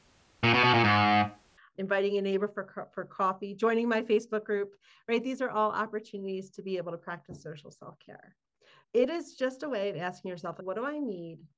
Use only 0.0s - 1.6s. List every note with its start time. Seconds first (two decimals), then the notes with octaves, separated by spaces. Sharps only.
0.44 A#2
0.54 B2
0.64 B2
0.74 A#2
0.84 G#2